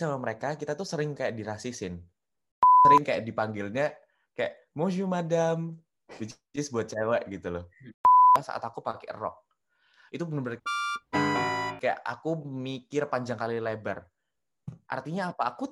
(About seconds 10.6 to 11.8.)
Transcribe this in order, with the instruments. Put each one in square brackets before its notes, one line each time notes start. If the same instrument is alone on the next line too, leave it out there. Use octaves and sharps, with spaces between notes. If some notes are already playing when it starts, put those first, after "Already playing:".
[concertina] D6 F6
[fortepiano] G2 D3 G#3 [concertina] B5
[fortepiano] A1 F#4